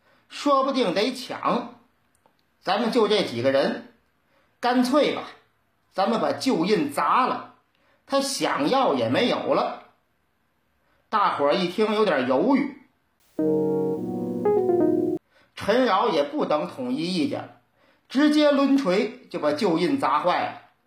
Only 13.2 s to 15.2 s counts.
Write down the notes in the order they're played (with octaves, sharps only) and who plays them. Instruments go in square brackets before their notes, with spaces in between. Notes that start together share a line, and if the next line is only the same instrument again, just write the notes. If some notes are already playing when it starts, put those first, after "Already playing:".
[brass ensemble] C#3 F#3 C#4 F#4 A#4 [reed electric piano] D#4
[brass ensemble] A#2 F#3 B3
[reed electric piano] G#4
[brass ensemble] A#2 G#3 B3 [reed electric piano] F#4
[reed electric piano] F4
D#4